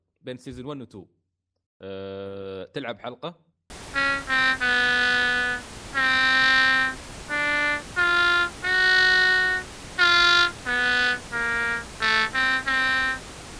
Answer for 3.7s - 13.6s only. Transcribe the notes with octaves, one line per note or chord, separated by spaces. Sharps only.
C#4
C4
B3
C4
D4
F4
F#4
F4
B3
A#3
A3
C4
C4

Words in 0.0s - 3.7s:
بين season 1 و 2 أه... تلعب حلقة